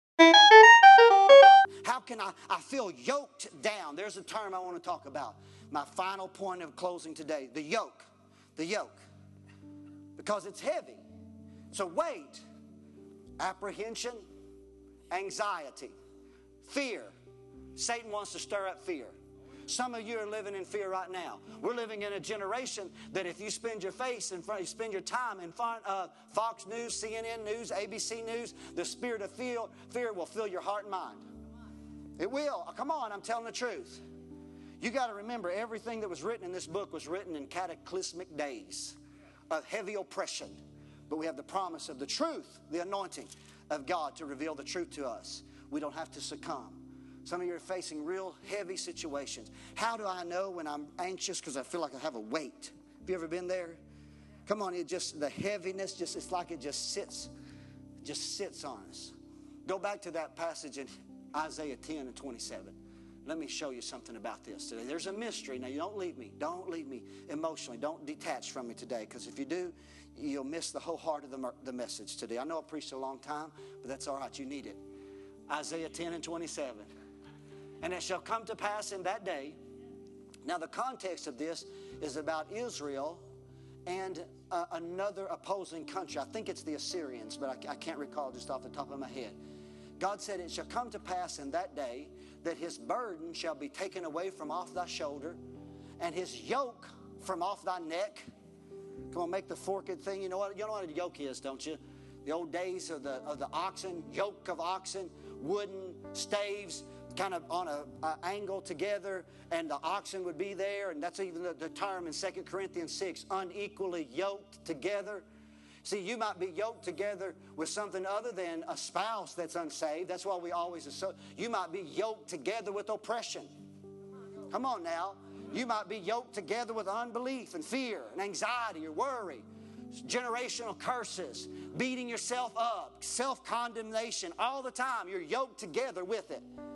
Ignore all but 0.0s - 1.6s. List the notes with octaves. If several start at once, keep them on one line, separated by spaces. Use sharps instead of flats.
E4
G#5
A4
A#5
G5
A#4
G4
C#5
G5